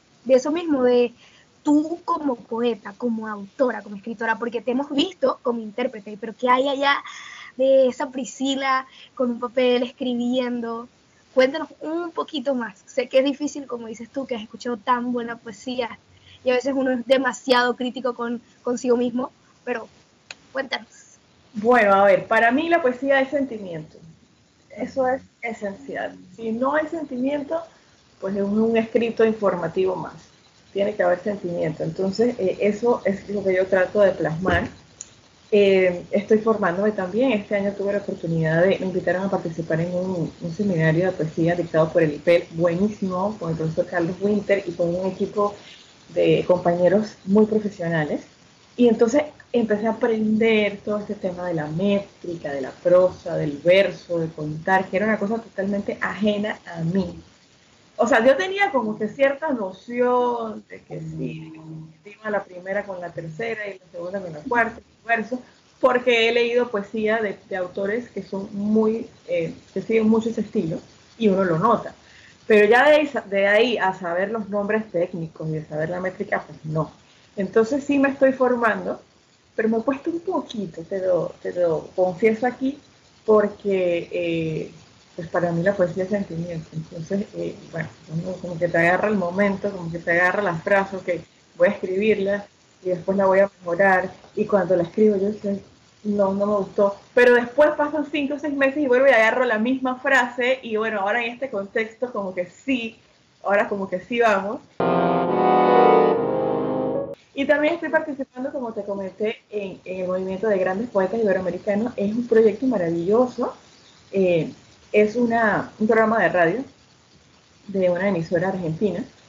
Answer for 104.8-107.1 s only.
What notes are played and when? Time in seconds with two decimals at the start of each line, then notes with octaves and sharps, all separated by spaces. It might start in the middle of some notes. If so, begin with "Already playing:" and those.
Already playing: E2 C3 F3 A#4
105.23 F3 G#3 B3 D4 F#4
105.68 B4
105.76 A#4
105.84 A4
105.92 A#4
106.13 E2 C3 D#3 G#3 C4
106.95 C#5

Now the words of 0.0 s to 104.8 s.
de eso mismo, de tú como poeta, como autora, como escritora, porque te hemos visto como intérprete, pero ¿qué hay allá de esa Priscila con un papel escribiendo? Cuéntanos un poquito más. Sé que es difícil, como dices tú, que has escuchado tan buena poesía y a veces uno es demasiado crítico con consigo mismo, pero cuéntanos. Bueno, a ver, para mí la poesía es sentimiento. Eso es esencial. Si no hay sentimiento, pues es un escrito informativo más. Tiene que haber sentimiento. Entonces, eh, eso es lo que yo trato de plasmar. Eh, estoy formándome también. Este año tuve la oportunidad de, me invitaron a participar en un, un, seminario de poesía dictado por el IPEL, buenísimo, con el profesor Carlos Winter y con un equipo de compañeros muy profesionales. Y entonces empecé a aprender todo este tema de la métrica, de la prosa, del verso, de contar, que era una cosa totalmente ajena a mí. O sea, yo tenía como que cierta noción de que sí, iba la primera con la tercera y la segunda con la cuarta, y verso, porque he leído poesía de, autores que son muy, eh, que siguen mucho ese estilo y uno lo nota. Pero ya de ahí, de ahí a saber los nombres técnicos y de saber la métrica, pues no. Entonces sí me estoy formando, pero me he puesto un poquito, te lo, te lo confieso aquí, porque eh, pues para mí la poesía es sentimiento. Entonces, eh, bueno, como que te agarra el momento, como que te agarra la frase, que voy a escribirla y después la voy a mejorar. Y cuando la escribo yo sé, no, no me gustó. Pero después pasan cinco o seis meses y vuelvo y agarro la misma frase y bueno, ahora en este contexto como que sí, ahora como que sí vamos.